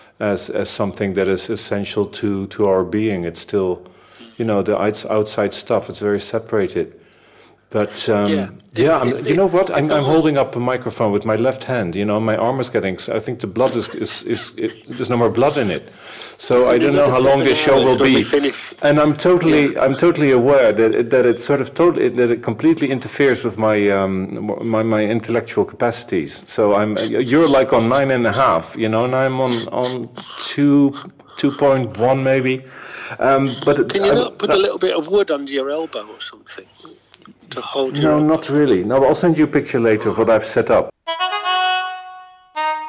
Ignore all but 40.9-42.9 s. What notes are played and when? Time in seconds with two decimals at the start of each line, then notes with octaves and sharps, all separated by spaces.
41.08 E4
41.20 F#4
41.32 G#4
41.44 F#4
42.56 D#4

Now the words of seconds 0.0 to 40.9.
as as something that is essential to to our being. It's still you know the outside stuff it's very separated but um, Yeah, it's- I'm, it's- you know what? I'm, I'm holding up a microphone with my left hand. You know, my arm is getting. I think the blood is is, is it, there's no more blood in it. So I don't know how long this show will be. And I'm totally, I'm totally aware that it, that it sort of totally that it completely interferes with my um, my my intellectual capacities. So I'm you're like on nine and a half, you know, and I'm on on two two point one maybe. Um, but can you not put a little bit of wood under your elbow or something to hold your No, elbow? not really. No, I'll send you a picture later of what I've set up.